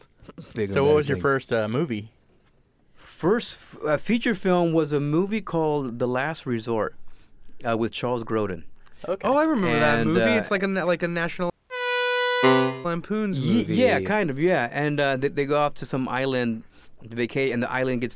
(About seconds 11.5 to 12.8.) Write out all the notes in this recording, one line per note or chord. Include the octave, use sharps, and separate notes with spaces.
B4
C3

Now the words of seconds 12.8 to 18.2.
Lampoon's Ye- movie. yeah, kind of, yeah. And uh, they, they go off to some island to vacate, and the island gets